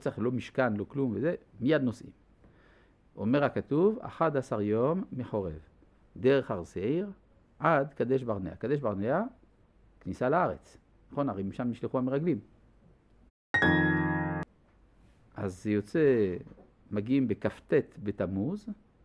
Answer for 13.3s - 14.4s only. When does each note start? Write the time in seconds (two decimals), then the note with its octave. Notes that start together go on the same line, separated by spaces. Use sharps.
13.54 A#6
13.62 F2 D#3 G#6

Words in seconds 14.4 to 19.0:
אז זה יוצא, מגיעים בכ"ט בתמוז